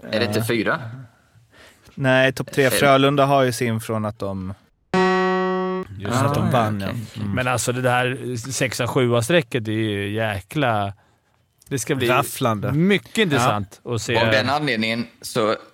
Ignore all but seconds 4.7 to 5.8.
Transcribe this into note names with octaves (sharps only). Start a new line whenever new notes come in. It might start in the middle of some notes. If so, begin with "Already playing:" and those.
F#3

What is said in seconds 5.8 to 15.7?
Just att att de vann. Ja. Mm. Men alltså det där sexa 7 strecket är ju jäkla... Det ska bli Rafflande. mycket intressant att se. Av den anledningen så